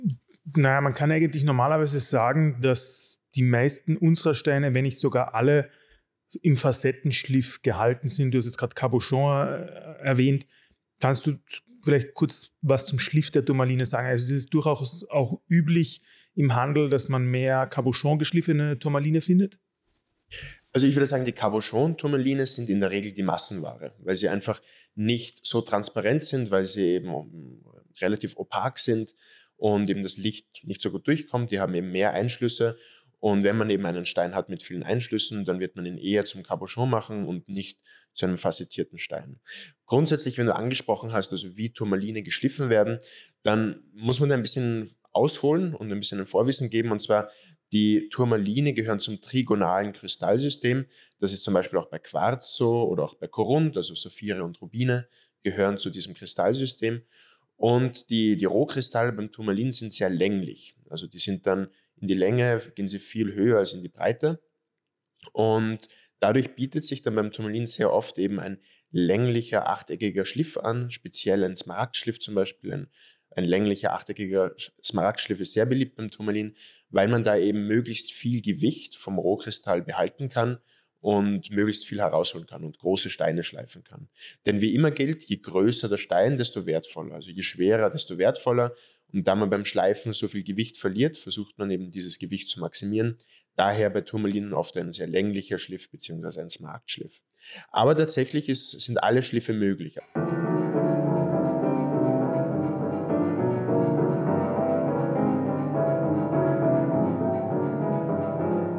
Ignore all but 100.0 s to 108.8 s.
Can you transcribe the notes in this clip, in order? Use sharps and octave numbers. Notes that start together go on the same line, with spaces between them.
E2 C#3 F3 A3
D#3 F#3 A3
D3 F3 A3 C#4 E4
F#2 C#3 F3
D#3 G3 C4 E4
D3 G3 C4 D#4
C3 D#3 F#3 A3 C4
C#3 E3 A3 C#4
G2 D#3 G3
G2 E3 A3 C#4
G#2 F3 A3 D4
B2 F#3 A3
D3 F3 A#3 C#4 E4
E2 C#3 F#3 A3
G2 E3 G3 A#3
G2 E3 A3 C4
C#3 E3 G3 A#3 C#4
G#2 D#3 G#3 C4
D3 G3 C4
C#3 E3 A3 C#4 E4
G2 D#3 G#3
C#3 F#3 A3 C#4 E4
E2 C3 E3 A3 D4
G#2 F3 G#3 C4
A2 F#3 A3
C#3 F#3 A#3 D4
C#3 E3 G#3
G2 E3 G3
G#2 F3 G#3 C#4